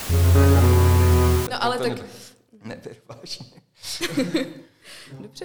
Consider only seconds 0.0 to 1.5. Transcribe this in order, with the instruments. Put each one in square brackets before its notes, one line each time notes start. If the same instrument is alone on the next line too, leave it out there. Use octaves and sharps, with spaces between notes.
[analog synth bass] F2 [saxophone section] C#3
[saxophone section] C3
C#3
A#2
B2
[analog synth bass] E2